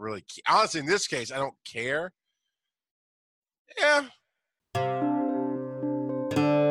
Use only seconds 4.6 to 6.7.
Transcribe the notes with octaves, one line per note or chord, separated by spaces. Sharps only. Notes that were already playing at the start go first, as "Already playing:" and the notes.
C3 F5
D4
C5
D4
D4
C5
D#3
D3 D4